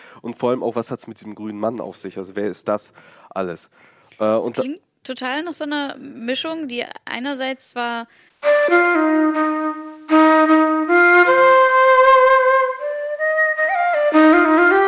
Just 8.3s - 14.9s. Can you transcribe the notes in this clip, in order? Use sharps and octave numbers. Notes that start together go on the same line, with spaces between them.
D5
F4
D#4
D#4
D#4
D#4
F4
C5
D5
D#5
D#5
G5
F5
D5
D#4
F4
D#4
F4
G4